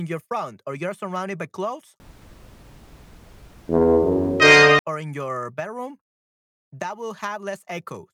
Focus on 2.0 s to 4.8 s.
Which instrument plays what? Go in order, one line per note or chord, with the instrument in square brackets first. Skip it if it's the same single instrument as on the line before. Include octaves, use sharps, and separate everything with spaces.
[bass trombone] E2
F#2
[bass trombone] D3 [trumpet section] A#3 C5 D#5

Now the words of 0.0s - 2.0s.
your front, or you're surrounded by clothes,